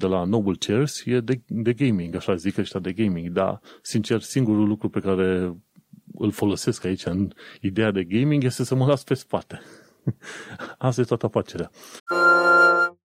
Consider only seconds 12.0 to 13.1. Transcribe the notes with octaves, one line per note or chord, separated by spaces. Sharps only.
F#2 F3 F6